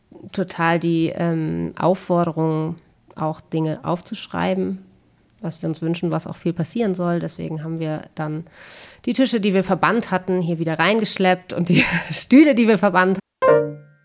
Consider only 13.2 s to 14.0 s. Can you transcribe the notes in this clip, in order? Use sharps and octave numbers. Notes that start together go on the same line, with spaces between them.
C5
D3 A#4 D5